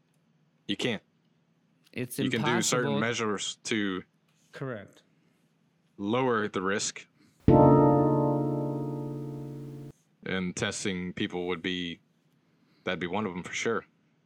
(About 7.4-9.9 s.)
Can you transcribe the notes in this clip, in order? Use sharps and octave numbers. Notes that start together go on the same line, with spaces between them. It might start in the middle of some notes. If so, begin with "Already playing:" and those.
C#3 A#3 D4 D#4 F4 A4